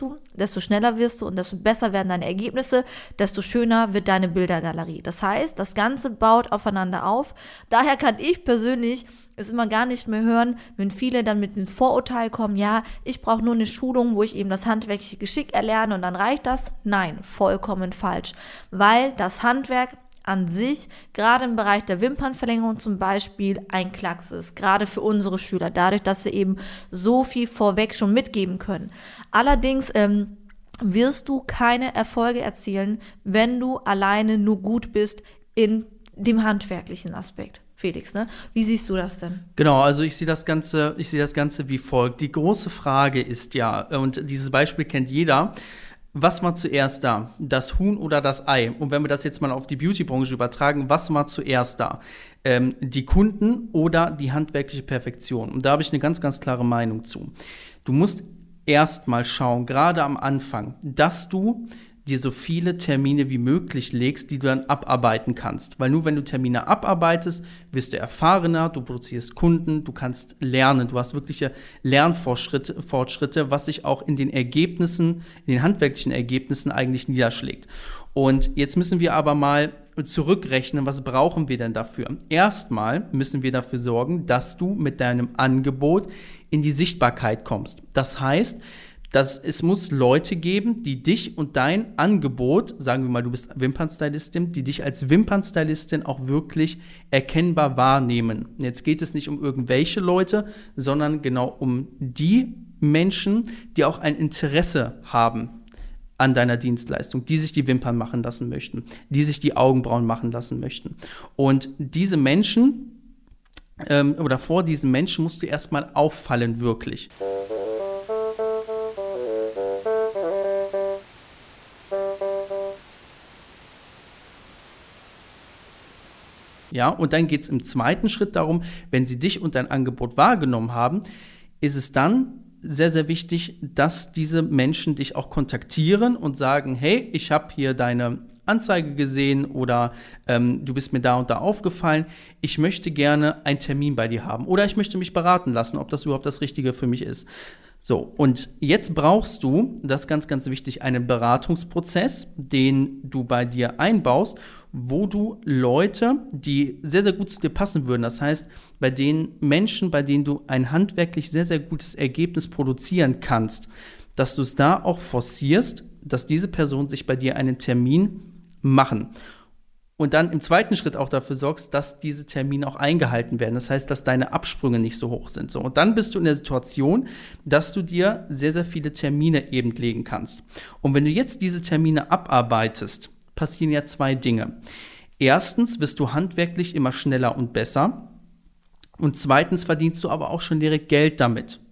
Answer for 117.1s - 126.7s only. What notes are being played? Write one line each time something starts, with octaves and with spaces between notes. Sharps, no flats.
G2
A2
G2
A2
G3
A3
A3
A3
G3
B2
A2
G2
A3
G3
E3
G3
G3
G3
G3
G3
G3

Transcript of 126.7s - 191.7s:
Ja? Und dann geht es im zweiten Schritt darum, wenn sie dich und dein Angebot wahrgenommen haben, ist es dann sehr, sehr wichtig, dass diese Menschen dich auch kontaktieren und sagen, hey, ich habe hier deine Anzeige gesehen oder ähm, du bist mir da und da aufgefallen. Ich möchte gerne einen Termin bei dir haben oder ich möchte mich beraten lassen, ob das überhaupt das Richtige für mich ist. So, und jetzt brauchst du, das ist ganz, ganz wichtig, einen Beratungsprozess, den du bei dir einbaust, wo du Leute, die sehr, sehr gut zu dir passen würden, das heißt, bei den Menschen, bei denen du ein handwerklich sehr, sehr gutes Ergebnis produzieren kannst, dass du es da auch forcierst, dass diese Person sich bei dir einen Termin machen und dann im zweiten Schritt auch dafür sorgst, dass diese Termine auch eingehalten werden. Das heißt, dass deine Absprünge nicht so hoch sind. So, und dann bist du in der Situation, dass du dir sehr, sehr viele Termine eben legen kannst. Und wenn du jetzt diese Termine abarbeitest, passieren ja zwei Dinge. Erstens wirst du handwerklich immer schneller und besser. Und zweitens verdienst du aber auch schon direkt Geld damit.